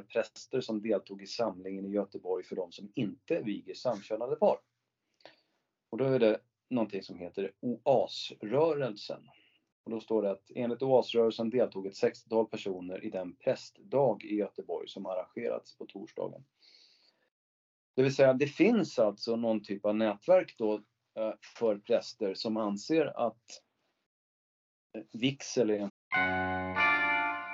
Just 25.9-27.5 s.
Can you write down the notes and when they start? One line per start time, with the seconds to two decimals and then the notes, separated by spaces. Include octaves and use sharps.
26.12 F#2 F#5 C6
26.76 D4 F4 D5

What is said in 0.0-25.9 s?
präster som deltog i samlingen i Göteborg för de som inte viger samkönade par. Och då är det någonting som heter OAS-rörelsen. Och då står det att enligt OAS-rörelsen deltog ett 60-tal personer i den prästdag i Göteborg som arrangerats på torsdagen. Det vill säga, det finns alltså någon typ av nätverk då eh, för präster som anser att vigsel är en